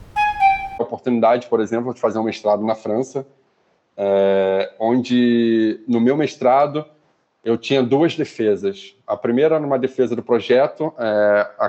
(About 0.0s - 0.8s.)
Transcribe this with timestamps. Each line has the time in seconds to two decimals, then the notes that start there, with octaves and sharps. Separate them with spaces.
0.16 G#5
0.40 G5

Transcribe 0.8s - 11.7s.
oportunidade, por exemplo, de fazer um mestrado na França, é, onde no meu mestrado eu tinha duas defesas. A primeira numa defesa do projeto é,